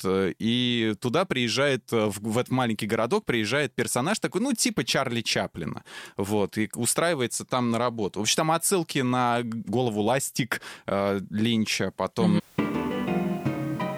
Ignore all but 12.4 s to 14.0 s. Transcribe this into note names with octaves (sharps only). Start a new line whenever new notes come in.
A3 D4 E4 G4 A#4
E2 E3 A3 B3 D4 A4
G3 B3
D#2 F3 G3 F4 D#5 F#5
C#3 A3 D#4
F#3 D#5 G5 B5